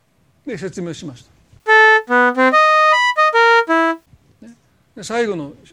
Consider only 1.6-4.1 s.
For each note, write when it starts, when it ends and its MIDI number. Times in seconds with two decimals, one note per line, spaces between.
1.68 1.96 69
2.10 2.28 59
2.37 2.48 60
2.53 2.92 75
2.92 3.10 83
3.17 3.28 75
3.34 3.59 70
3.69 3.91 64